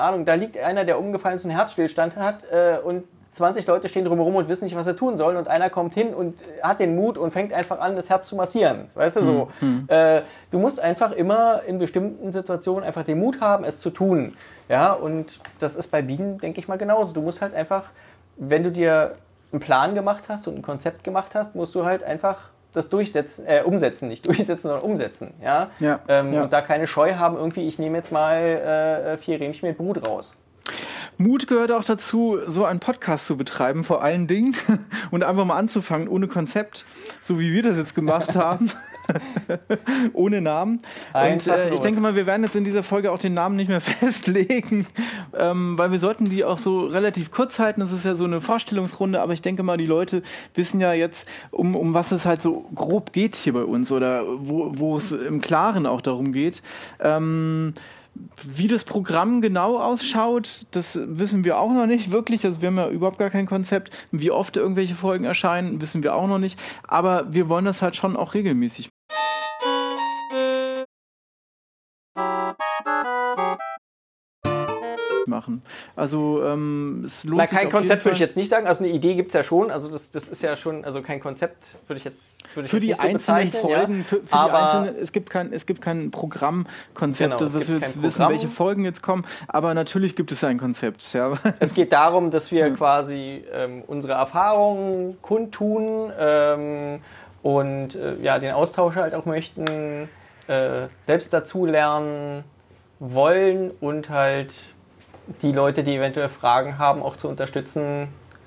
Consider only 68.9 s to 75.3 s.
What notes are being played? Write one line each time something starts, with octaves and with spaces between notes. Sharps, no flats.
D#5 A5
C#4 B4
A#5
C4
F#3 E4 G4 E5
D#5 G#5 A#5 C#6
D4 G#4 C#5 E6
B3 B4 B5
F#3 G4 G#4 C#6
E5 G5
D3 D4 F4 D5
E4 A4 A5 A#5
A#3
A#4
G4 B4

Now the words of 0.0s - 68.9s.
Ahnung, da liegt einer, der umgefallen ist und einen Herzstillstand hat äh, und 20 Leute stehen drumherum und wissen nicht, was sie tun sollen und einer kommt hin und hat den Mut und fängt einfach an, das Herz zu massieren. Weißt du, so. Hm. Äh, du musst einfach immer in bestimmten Situationen einfach den Mut haben, es zu tun. Ja, und das ist bei Bienen, denke ich mal, genauso. Du musst halt einfach, wenn du dir einen Plan gemacht hast und ein Konzept gemacht hast, musst du halt einfach das durchsetzen, äh, umsetzen, nicht durchsetzen, sondern umsetzen. Ja? Ja, ähm, ja. Und da keine Scheu haben, irgendwie, ich nehme jetzt mal äh, vier Rähmchen mit Mut raus. Mut gehört auch dazu, so einen Podcast zu betreiben, vor allen Dingen, und einfach mal anzufangen, ohne Konzept, so wie wir das jetzt gemacht haben. ohne Namen. und äh, ich denke mal, wir werden jetzt in dieser Folge auch den Namen nicht mehr festlegen, ähm, weil wir sollten die auch so relativ kurz halten. Das ist ja so eine Vorstellungsrunde, aber ich denke mal, die Leute wissen ja jetzt, um, um was es halt so grob geht hier bei uns oder wo, wo es im Klaren auch darum geht. Ähm, wie das Programm genau ausschaut, das wissen wir auch noch nicht wirklich. Also wir haben ja überhaupt gar kein Konzept. Wie oft irgendwelche Folgen erscheinen, wissen wir auch noch nicht. Aber wir wollen das halt schon auch regelmäßig